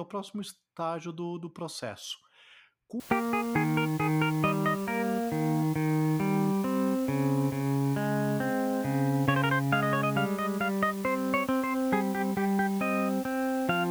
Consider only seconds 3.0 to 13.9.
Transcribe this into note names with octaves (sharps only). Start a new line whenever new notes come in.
A#3 G4
G#4
D#3 G#4
A#4
D#3 G#4
A#4
G3 D#5
D#5
A#3 A#4
D#3
D#3
G3
C4
C#3
C#3
G#3
C4
C#3
C#3 C#5
C5
A#4
C5
G#3 F5
D#5
C#5
D#5
G3 F5
D#5
G3 F5
D#5
C4 C5
C#5
C4
C5
G3 G#4
G4
G3 G4
G4
C4 D#5
C4
F3 F5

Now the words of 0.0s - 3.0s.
é o próximo estágio do, do processo. Com